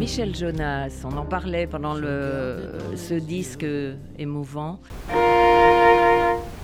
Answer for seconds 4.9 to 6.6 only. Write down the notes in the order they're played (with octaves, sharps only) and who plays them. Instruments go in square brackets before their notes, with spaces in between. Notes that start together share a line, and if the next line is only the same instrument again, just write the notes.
[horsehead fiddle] F4 A#4